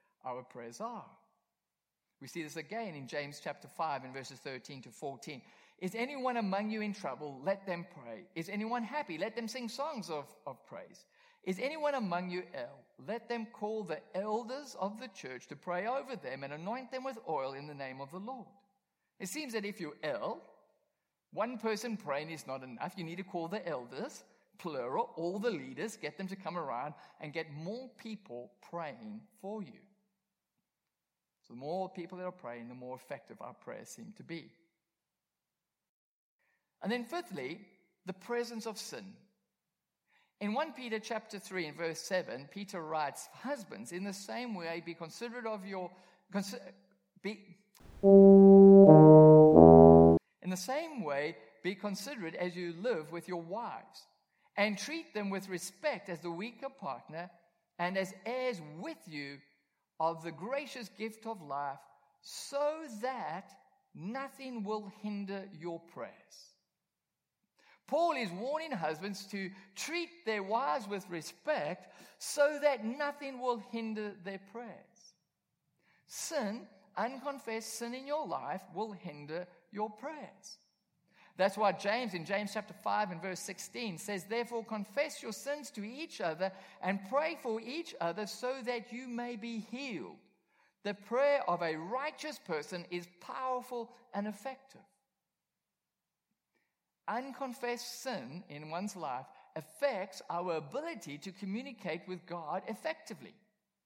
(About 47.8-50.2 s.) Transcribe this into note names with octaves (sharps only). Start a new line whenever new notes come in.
G3
D#3
E2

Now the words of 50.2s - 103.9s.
in the same way be considerate as you live with your wives, and treat them with respect as the weaker partner and as heirs with you of the gracious gift of life, so that nothing will hinder your prayers. Paul is warning husbands to treat their wives with respect so that nothing will hinder their prayers. Sin unconfessed sin in your life will hinder your prayers. That's why James in James chapter 5 and verse 16 says, Therefore confess your sins to each other and pray for each other so that you may be healed. The prayer of a righteous person is powerful and effective. Unconfessed sin in one's life affects our ability to communicate with God effectively.